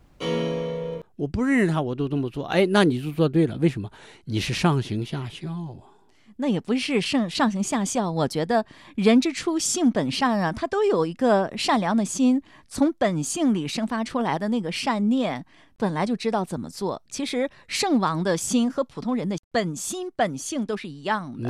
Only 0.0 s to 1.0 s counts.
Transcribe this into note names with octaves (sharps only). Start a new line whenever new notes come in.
C#3 E3 A#3